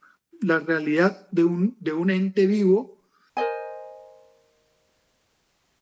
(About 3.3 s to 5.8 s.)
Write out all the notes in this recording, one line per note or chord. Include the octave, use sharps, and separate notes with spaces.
A#4 C5 D#5 G#5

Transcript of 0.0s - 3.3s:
la realidad de un, de un ente vivo,